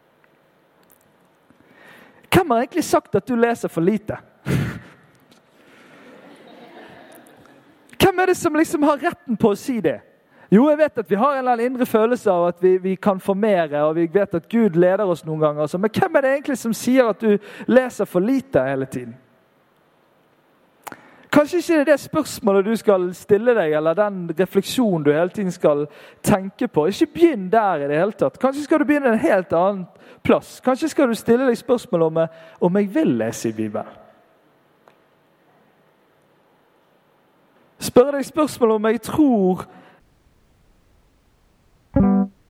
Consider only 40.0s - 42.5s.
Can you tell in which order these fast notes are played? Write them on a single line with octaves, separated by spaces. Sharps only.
C#4 G3 B3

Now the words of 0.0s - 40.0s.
Hvem har egentlig sagt at du leser for lite? Hvem er det som liksom har retten på å si det? Jo, jeg vet at vi har en eller annen indre følelse av at vi, vi kan få mer, og vi vet at Gud leder oss noen ganger. Men hvem er det egentlig som sier at du leser for lite hele tiden? Kanskje ikke det er det spørsmålet du skal stille deg, eller den refleksjonen du hele tiden skal tenke på. Ikke begynn der i det hele tatt. Kanskje skal du begynne en helt annen plass. Kanskje skal du stille deg spørsmål om, om jeg vil lese i Bibelen. Spørre deg spørsmål om jeg tror